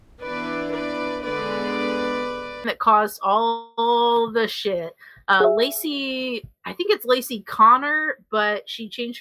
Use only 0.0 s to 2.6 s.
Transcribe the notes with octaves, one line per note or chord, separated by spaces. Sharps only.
E3 B3 D4 B4 D5
B4 D5
D3 G#3 B3 B4 D5